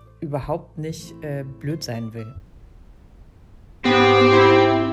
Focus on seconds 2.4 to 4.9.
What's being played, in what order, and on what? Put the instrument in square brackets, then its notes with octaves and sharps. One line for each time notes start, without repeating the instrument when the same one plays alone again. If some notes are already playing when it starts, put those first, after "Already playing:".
[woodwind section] G#2 [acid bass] B3 [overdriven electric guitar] C4 [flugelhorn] G4
[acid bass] E4